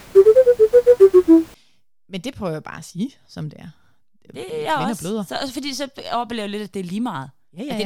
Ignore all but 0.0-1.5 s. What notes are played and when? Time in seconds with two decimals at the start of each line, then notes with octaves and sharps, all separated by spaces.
0.15 G4
0.25 A4
0.35 C5
0.46 B4
0.59 A4
0.73 B4
0.86 B4
1.00 G4
1.14 F#4
1.28 E4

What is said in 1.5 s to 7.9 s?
Men det prøver jeg bare at sige, som det er. Det er Kvinder også... bløder. Så, også fordi så oplever jeg lidt, at det er lige meget. Ja, ja, At det er ja.